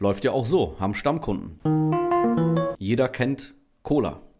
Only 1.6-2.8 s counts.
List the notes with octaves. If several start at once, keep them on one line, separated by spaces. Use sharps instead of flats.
D#3
F4
F4
A#3
E3
C#5